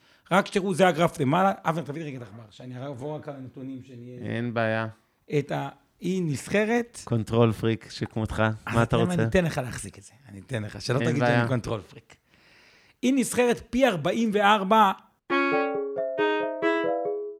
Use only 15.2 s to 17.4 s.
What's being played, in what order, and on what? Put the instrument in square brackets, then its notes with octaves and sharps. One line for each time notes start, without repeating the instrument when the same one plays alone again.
[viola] C#4 [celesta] F4
[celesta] A4 D5 G5
G#4
C5 E5
[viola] D#4 [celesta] G#4
[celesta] C5 E5
[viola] E4 [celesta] G#4
[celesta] B4 D5 F5
G#4